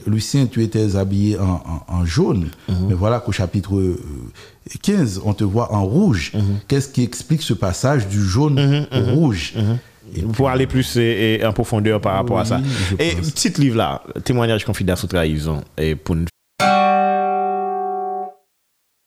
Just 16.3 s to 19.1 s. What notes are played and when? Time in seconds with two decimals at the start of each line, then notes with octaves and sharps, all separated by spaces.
16.60 G3 F#4